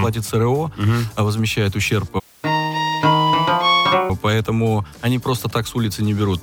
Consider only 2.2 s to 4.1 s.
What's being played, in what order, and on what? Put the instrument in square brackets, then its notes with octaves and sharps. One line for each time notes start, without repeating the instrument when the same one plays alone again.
[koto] D#3 [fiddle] A#5
[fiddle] A#5
[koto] D#3 [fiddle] B5
[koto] E3
F3
[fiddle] C#6
[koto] G3
F#3